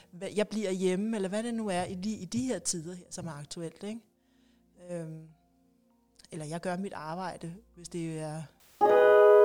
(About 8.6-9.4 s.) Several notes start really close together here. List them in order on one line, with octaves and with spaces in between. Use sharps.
G#4 D#5 B4